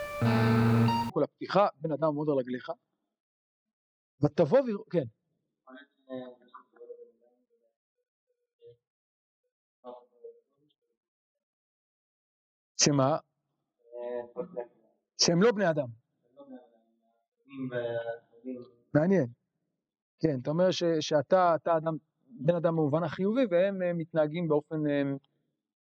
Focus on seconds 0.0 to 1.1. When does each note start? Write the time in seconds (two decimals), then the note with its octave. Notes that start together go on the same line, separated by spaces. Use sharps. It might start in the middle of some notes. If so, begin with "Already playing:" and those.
Already playing: D5
0.22 A#2 A3
0.88 A#5